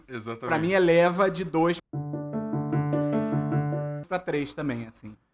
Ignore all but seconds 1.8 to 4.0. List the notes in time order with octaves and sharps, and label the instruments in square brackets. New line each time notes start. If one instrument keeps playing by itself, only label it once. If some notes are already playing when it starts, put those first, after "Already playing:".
[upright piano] D3
D4
A3
D3
D3
D4
A3
D3
D3
D4